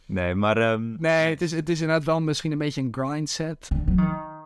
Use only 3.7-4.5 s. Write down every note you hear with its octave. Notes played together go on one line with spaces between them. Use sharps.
D3
F#3
D#3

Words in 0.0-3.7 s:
Nee, maar ehm, Nee, het is, het is inderdaad wel misschien een beetje een grindset.